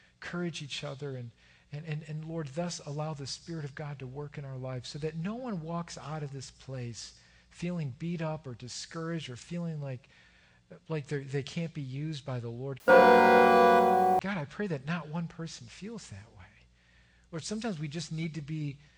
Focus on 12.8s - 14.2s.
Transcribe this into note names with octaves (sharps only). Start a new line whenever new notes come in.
G2 F#3 A#3 B4 C5 G5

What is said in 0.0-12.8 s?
encourage each other and, and, and, and Lord, thus allow the Spirit of God to work in our lives so that no one walks out of this place feeling beat up or discouraged or feeling like, like they can't be used by the Lord.